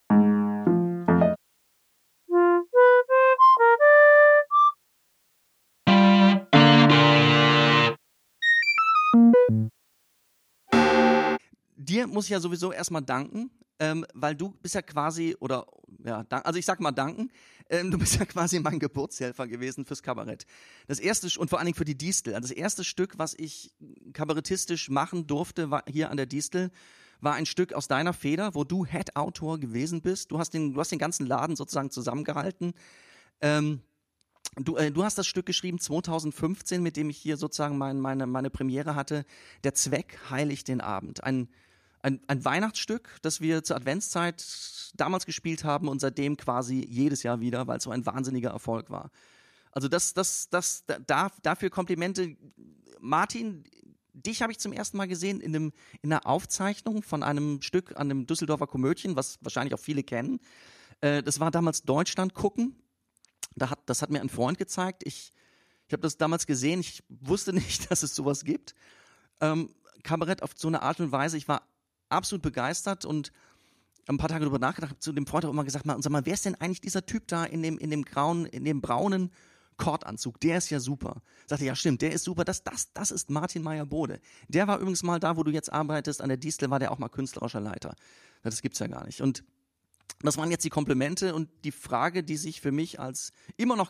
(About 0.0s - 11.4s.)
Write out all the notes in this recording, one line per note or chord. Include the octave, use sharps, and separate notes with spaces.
G#2
F3
F2
D#5
F4
B4
C5
C6
A#4
D5
D6
G3 F4
D3 A#3 F5
F4 A#4
A#6
D7
E6
D#6
A#3
B4
A2
D#2 F#4 G4 C5